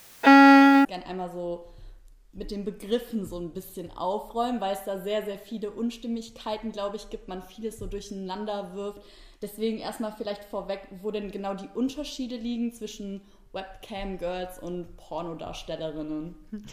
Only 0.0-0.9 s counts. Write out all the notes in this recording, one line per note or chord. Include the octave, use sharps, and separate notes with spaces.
C#4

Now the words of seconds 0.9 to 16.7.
gerne einmal so mit den Begriffen so ein bisschen aufräumen, weil es da sehr, sehr viele Unstimmigkeiten, glaube ich, gibt, man vieles so durcheinander wirft. Deswegen erstmal vielleicht vorweg, wo denn genau die Unterschiede liegen zwischen Webcam-Girls und Pornodarstellerinnen.